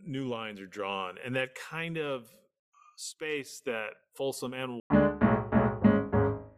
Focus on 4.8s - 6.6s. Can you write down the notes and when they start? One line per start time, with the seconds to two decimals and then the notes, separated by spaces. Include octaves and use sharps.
4.90 D2 D3 G#3 D4
5.21 B1 A2 G#3
5.52 B1 A2 G#3
5.81 G#1 G#2 G#3 C#4
6.13 G#1 G#2 G#3 C#4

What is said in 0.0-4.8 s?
new lines are drawn, and that kind of space that Folsom and